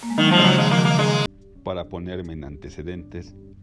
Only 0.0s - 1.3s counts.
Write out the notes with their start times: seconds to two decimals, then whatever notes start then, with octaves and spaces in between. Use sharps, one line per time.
0.03 A#3
0.10 G#3
0.18 D#3 F#3
0.28 F3 F#3
0.38 C#3 G#3
0.44 D#3 F#3
0.58 F3 G#3
0.71 A#3
0.78 D#3
0.85 A#3
0.99 G#3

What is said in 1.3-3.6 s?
para ponerme en antecedentes